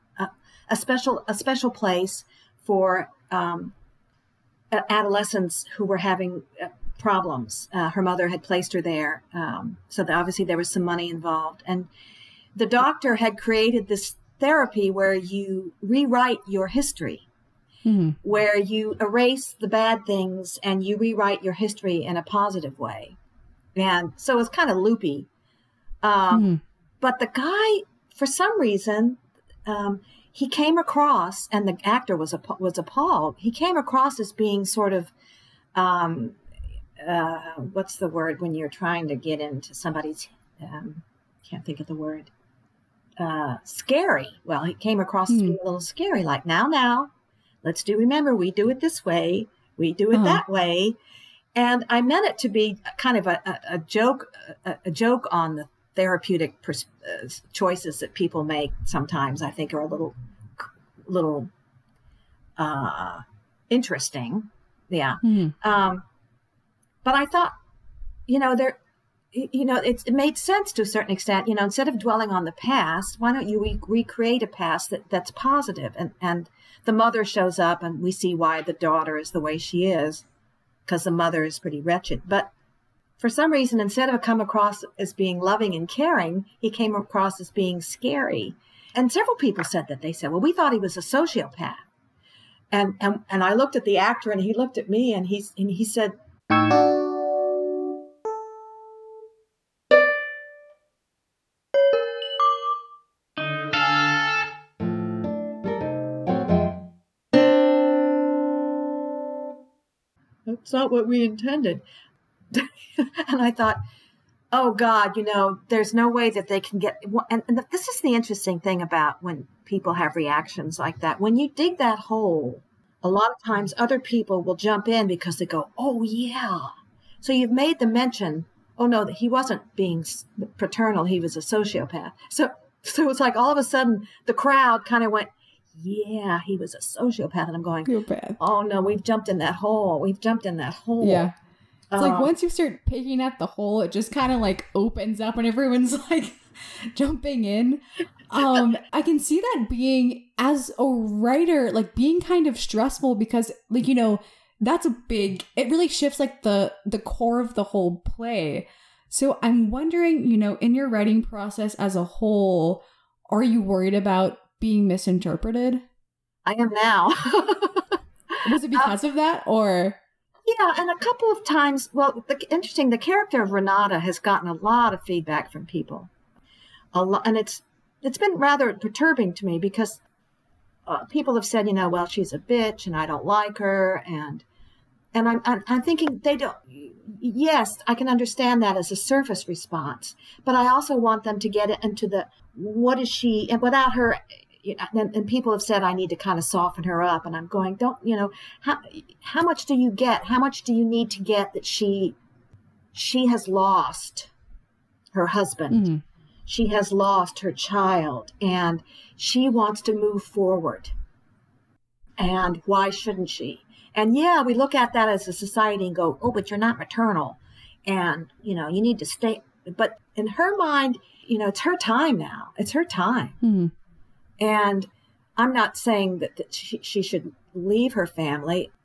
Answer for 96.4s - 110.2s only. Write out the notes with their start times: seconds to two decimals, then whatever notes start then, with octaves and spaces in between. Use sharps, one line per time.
96.50 A2 D#4 G5 C#6 E6 G#6
96.70 D4 F#4 D5
98.25 A4
99.91 D5
101.74 C#5
101.93 A#4
102.22 F#7
102.40 D6
103.38 D3 D#4
103.73 A4 F5 G#5 F6
104.80 A2 F3
105.24 D4
105.64 G3 A4 A#4
105.81 C3 D#4
106.27 A2 C4 F#4 C#5 F#5 G5
106.48 F2 F3 G#3 C5 E5 G5
107.33 C4 D4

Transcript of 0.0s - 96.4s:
a, a special a special place for um, adolescents who were having uh, problems. Uh, her mother had placed her there, um, so that obviously there was some money involved, and the doctor had created this therapy where you rewrite your history. Mm-hmm. Where you erase the bad things and you rewrite your history in a positive way. And so it's kind of loopy. Um, mm. But the guy, for some reason, um, he came across, and the actor was was appalled. He came across as being sort of, um, uh, what's the word when you're trying to get into somebody's? Um, can't think of the word. Uh, scary. Well, he came across mm. as being a little scary. Like now, now, let's do. Remember, we do it this way. We do it uh-huh. that way. And I meant it to be kind of a, a, a joke, a, a, joke on the therapeutic pers- uh, choices that people make. Sometimes I think are a little, little uh, interesting. Yeah. Mm-hmm. Um, but I thought, you know, there, you know, it, it made sense to a certain extent. You know, instead of dwelling on the past, why don't you re- recreate a past that, that's positive? And and the mother shows up, and we see why the daughter is the way she is, because the mother is pretty wretched. But for some reason, instead of come across as being loving and caring, he came across as being scary. And several people said that. They said, "Well, we thought he was a sociopath." And and and I looked at the actor, and he looked at me, and he's and he said,